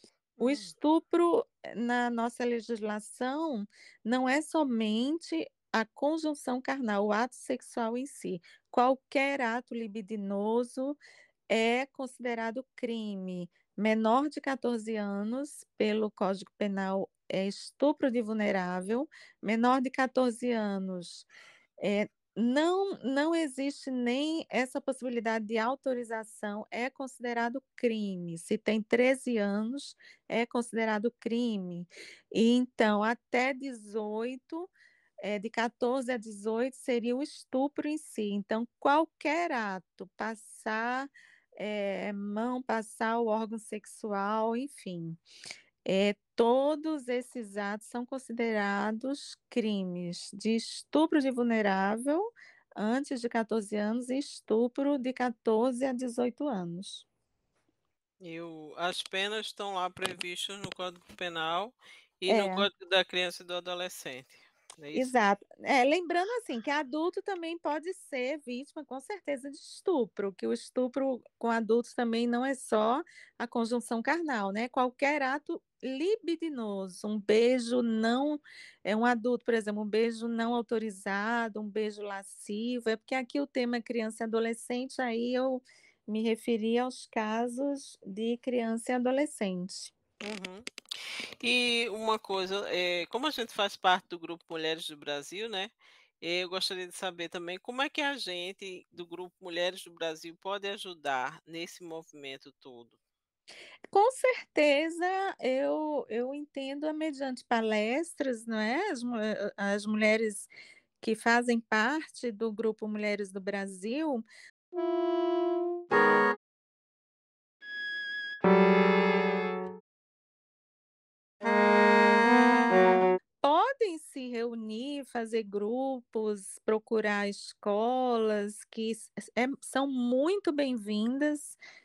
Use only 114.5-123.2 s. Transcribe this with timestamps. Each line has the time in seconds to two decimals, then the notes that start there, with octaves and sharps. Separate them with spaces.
114.75 E4 F4
115.91 D#3 G#3 B3 G#4 A#4 C#5
117.66 G#6
118.44 F#3 G3 G#4 A4
121.45 G#3 A#3
122.26 B3
122.71 F#3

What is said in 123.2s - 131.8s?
podem se reunir, fazer grupos, procurar escolas que é, são muito bem-vindas.